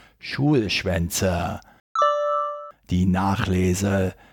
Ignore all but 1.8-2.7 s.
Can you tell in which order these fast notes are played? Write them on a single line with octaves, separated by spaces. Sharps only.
E6 D6 D5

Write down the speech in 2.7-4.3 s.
die Nachlese